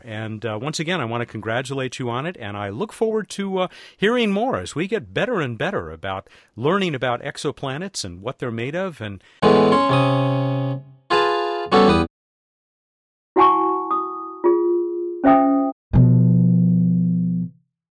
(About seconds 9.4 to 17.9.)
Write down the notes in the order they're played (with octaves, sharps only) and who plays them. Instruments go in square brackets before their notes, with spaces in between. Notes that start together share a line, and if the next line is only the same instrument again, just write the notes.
[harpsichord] A2 E3 G#3 A3 B3
C#4 C#5 C6
C3 C#4 D#6
F4 G#4 B4 F5 A5
G3 B3 C#4 F#4 G4 A4
E2 G4 B4 D#6
[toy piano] E4 F#4 F#5 G#5 A5 C#6
D#6
F4 G#4
C#4 C5 E5 G5 D#6
[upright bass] B2 F3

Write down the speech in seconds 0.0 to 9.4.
And uh, once again, I want to congratulate you on it, and I look forward to uh, hearing more as we get better and better about learning about exoplanets and what they're made of, and